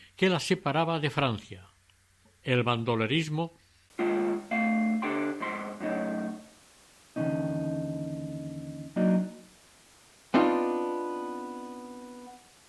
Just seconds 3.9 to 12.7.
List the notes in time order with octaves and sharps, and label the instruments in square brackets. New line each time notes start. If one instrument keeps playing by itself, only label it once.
[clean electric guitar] D#2 G#3 F4
C#3 A3 F5
D3 G4 G5 C6
F2 G#2 C6
F#2 A2 C#3 D#4
D#2 D3 E3 G3 C#4 D#4
F#3 A#3 D4 D#4 F#4 D5
[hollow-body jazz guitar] B3 C4 D4 D#4 F4